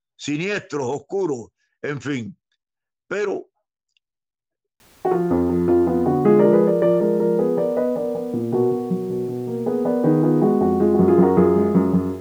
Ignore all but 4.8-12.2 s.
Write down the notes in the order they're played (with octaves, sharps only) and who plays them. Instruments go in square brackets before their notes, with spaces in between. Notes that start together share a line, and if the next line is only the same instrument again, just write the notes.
[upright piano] F#4
F3 F4
F2
F3
F2 F4
B3 F4
D3 F#4
G#3 F4 G#4
F3 A#4 D5
G#4 B4
F3 A#4 D5
F3 A#4 D5
G#3 A#4 D5
F3 A#4 D5
B3 G#4 B4
B3 A#4 D5
B3 B4 D#5
B3 A#4 D5
B3
A#2
B2 F#4 A#4
B2
F#3
B2
B2
A#3
B3 G#4 B4
B3 A#4 D5
D#3 G#4 B4
B3 F4 G#4
G#3 F#4
F2 F#4
G#3 F4
F#2 F#4
F4 G#4
F#2 F#4 A#4
F#2 F4 G#4
G#3
F#2
F#2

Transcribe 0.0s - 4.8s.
siniestros, oscuros, en fin. Pero